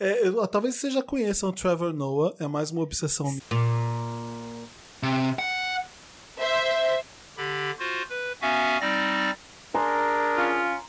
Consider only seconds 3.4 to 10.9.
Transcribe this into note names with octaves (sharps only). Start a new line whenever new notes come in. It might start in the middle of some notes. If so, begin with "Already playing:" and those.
A#2
C3
F#5
C5 E5
D3 G4 B5
F4 F#4 C5
B4
B3 C#4 F#4 E5 F5 G#5
G3 C4 D#4 D5 A#6
D4 G#4 A#4 G#5 A#5 C6
C#4 F4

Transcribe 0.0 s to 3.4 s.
É, eu- talvez vocês já conheçam o Trevor Noah, é mais uma obsessão Sim.